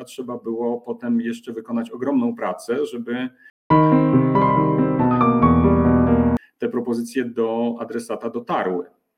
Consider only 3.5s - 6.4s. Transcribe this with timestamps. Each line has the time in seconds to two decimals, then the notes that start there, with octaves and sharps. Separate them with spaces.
3.70 D#3 B5
3.92 C4
4.13 C3
4.35 G3 B5
4.42 C6
4.49 B5
4.56 D#3
4.78 C4
4.99 B2 A5
5.11 D#6
5.21 A#3 D6
5.42 E2 C#6
5.64 G3
5.85 B2
6.07 A#3